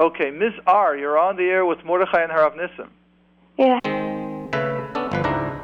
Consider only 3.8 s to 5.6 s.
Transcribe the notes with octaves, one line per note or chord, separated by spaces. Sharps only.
D#3 G#3 C4
C#3 A3 B4 E5
B3 C#4 D4 A4
G1 F3 B4
C#2 G#2 D4 E4 A#5